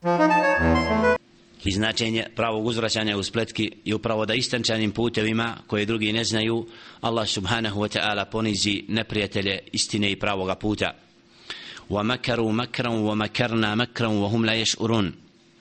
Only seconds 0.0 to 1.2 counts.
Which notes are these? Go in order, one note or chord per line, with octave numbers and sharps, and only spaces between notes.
F3
D#4
A5
C#5
E2
C6
A3
B4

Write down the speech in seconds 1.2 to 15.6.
i značenje pravog uzvraćanja u spletki je upravo da istančanim putevima koje drugi ne znaju Allah subhanahu wa ta'ala ponizi neprijatelje istine i pravoga puta. Wa makaru makran wa makarna makran wa hum la yash'urun.